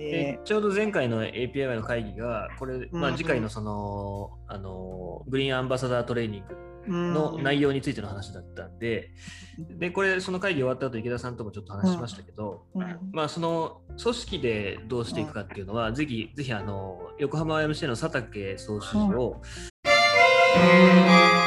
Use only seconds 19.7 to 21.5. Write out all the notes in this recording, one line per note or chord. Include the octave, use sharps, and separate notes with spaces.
D5 F5
B4 C5
F3 F#3
F3 G#4 D6